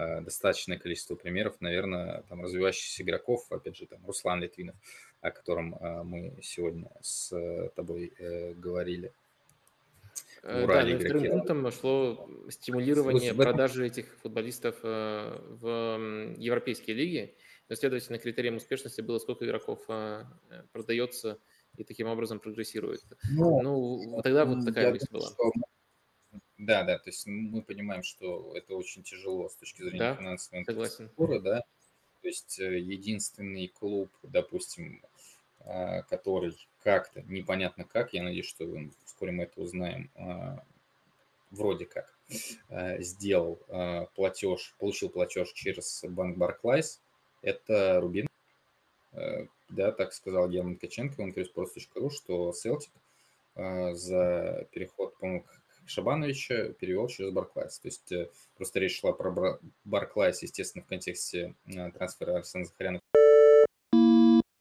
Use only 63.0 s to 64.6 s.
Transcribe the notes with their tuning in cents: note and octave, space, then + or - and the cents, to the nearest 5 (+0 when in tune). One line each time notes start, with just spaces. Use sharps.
A4 +10 D5 +0
A#3 +0 E4 +0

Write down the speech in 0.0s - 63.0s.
достаточное количество примеров, наверное, там развивающихся игроков, опять же, там Руслан Литвинов, о котором э, мы сегодня с э, тобой говорили. да, ну, вторым пунктом шло стимулирование Слушай, продажи этом... этих футболистов в европейские лиги. Но, следовательно, критерием успешности было, сколько игроков продается и таким образом прогрессирует. Ну, ну тогда вот такая мысль была. Да, да, то есть мы понимаем, что это очень тяжело с точки зрения да, финансовой инфраструктуры, да. То есть э, единственный клуб, допустим, а, который как-то, непонятно как, я надеюсь, что вскоре мы это узнаем, а, вроде как сделал платеж, получил платеж через банк Barclays, это Рубин. Да, так сказал Герман Ткаченко в интервью sports.ru, что Celtic за переход, по-моему, Шабановича перевел через Барклайс. То есть э, просто речь шла про Барклайс, естественно, в контексте э, трансфера Арсена Захаряна